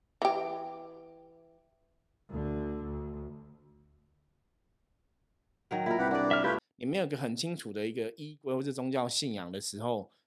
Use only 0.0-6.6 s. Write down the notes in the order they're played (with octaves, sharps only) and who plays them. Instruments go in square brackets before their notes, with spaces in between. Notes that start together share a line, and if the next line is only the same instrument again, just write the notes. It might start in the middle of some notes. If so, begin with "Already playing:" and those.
[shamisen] E3 G4
[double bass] D2 D3
D2
[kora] D#3 F#3 A#4
[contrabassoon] A#2 [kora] E4 A#4
[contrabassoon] C2 [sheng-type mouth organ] G4 B4 F#5
[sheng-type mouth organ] D4 [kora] F#4 D5
[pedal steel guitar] E5 F6
[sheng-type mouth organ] A3 F4 B4 [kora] E4 [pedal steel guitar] G4 G6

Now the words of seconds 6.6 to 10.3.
你没有一个很清楚的一个依归或是宗教信仰的时候，